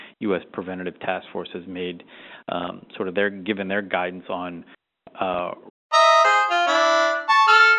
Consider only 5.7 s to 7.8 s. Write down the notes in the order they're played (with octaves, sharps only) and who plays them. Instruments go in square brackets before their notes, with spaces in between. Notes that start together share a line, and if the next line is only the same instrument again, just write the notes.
[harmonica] D#5 E5 A#5
G#4 C5
F4
D4 E4
A5 C#6
A4 F6